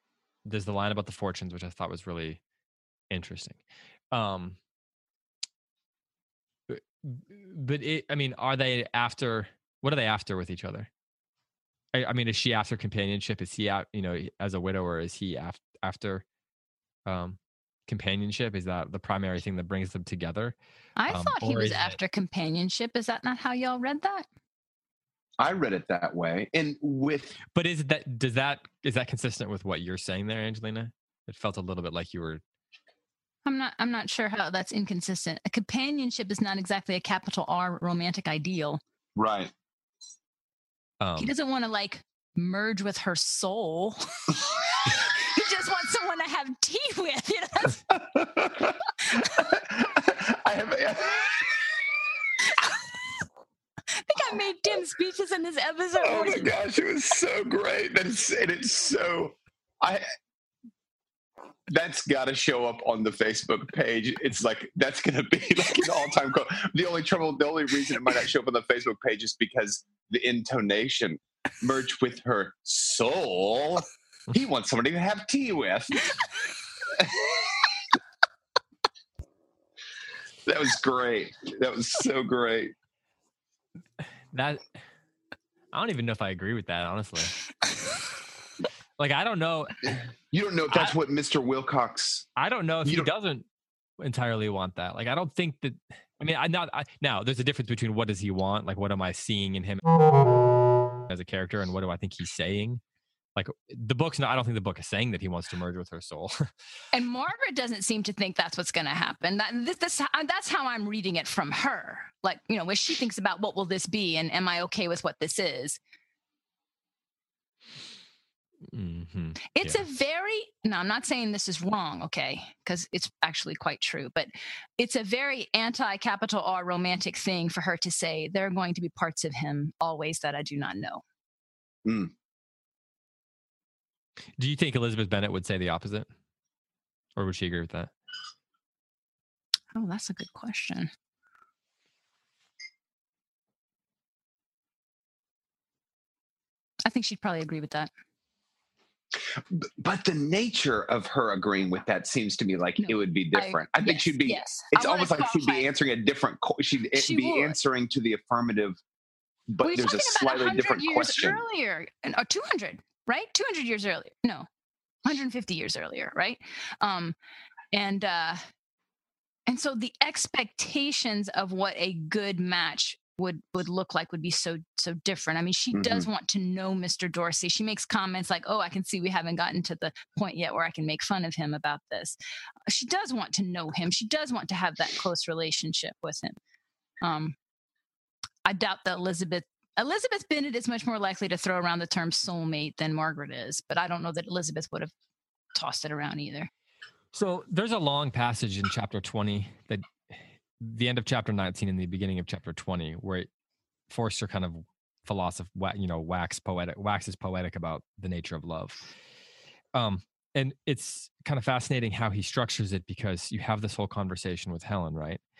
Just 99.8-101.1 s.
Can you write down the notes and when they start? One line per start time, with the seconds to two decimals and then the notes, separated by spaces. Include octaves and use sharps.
99.85 E3
99.98 D#3
100.11 C#3
100.24 B2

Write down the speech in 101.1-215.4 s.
as a character, and what do I think he's saying. Like the book's not. I don't think the book is saying that he wants to merge with her soul. And Margaret doesn't seem to think that's what's going to happen. That, this, this, uh, that's how I'm reading it from her. Like, you know, when she thinks about what will this be and am I okay with what this is? hmm It's Yeah. a very, no, I'm not saying this is wrong, okay, because it's actually quite true, but it's a very anti capital R romantic thing for her to say there are going to be parts of him always that I do not know. Do you think Elizabeth Bennet would say the opposite, or would she agree with that? Oh, that's a good question. I think she'd probably agree with that. But the nature of her agreeing with that seems to me like No, it would be different. I, think yes, she'd be. Yes. It's almost like she'd be answering a different. co- She'd eh, She be would. answering to the affirmative, but We're there's a slightly different question. earlier, and- or 200, right? 200 years earlier. No, 150 years earlier, right? Um, and uh, and so the expectations of what a good match would would look like would be so so different. I mean, she does Mm-hmm. want to know Mr. Darcy. She makes comments like, "Oh, I can see we haven't gotten to the point yet where I can make fun of him about this." She does want to know him. She does want to have that close relationship with him. Um, I doubt that Elizabeth Elizabeth Bennet is much more likely to throw around the term soulmate than Margaret is, but I don't know that Elizabeth would have tossed it around either. So there's a long passage in chapter 20 that the end of chapter 19 and the beginning of chapter 20 where Forster kind of philosoph you know wax poetic waxes poetic about the nature of love. Um and it's kind of fascinating how he structures it because you have this whole conversation with Helen, right?